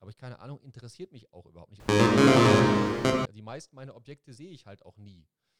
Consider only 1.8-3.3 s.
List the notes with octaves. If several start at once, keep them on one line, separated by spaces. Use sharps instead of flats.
G#2
A#2
C#3
C3
A#2
G#2
C3